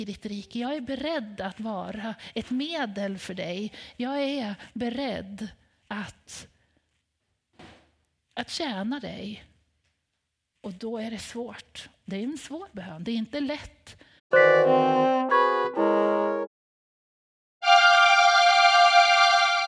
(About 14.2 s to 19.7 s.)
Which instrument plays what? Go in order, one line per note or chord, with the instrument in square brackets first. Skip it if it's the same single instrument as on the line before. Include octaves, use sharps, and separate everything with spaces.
[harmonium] D#3 E3 F#4 [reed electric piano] C5 [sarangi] D5 [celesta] F#6 B6
[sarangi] C4 [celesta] D5
[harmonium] F#4 G#4 [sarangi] B4 [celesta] C#6 G#6
[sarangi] G#3 [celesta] E4 [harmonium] A#4 C#5
[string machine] F5 G5 D6 F6